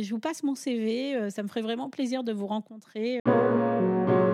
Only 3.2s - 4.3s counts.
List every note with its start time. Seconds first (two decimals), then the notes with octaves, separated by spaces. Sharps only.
3.26 A#2 G#3 B3 C#4
3.33 A#3
3.41 B3
3.52 A#3
3.80 F#3
4.07 A#2 F#3 G#3 C#4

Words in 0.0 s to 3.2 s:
je vous passe mon CV. Euh, ça me ferait vraiment plaisir de vous rencontrer.